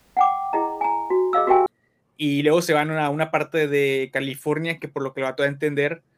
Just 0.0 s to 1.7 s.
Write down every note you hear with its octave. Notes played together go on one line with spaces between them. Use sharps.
F#5 G5 D6
E4 G#4 D#5 A#5
G#5 A#5
F#4
G#4 D#5 F5 E6
F#4 G4 A#4 E5 G5 G#5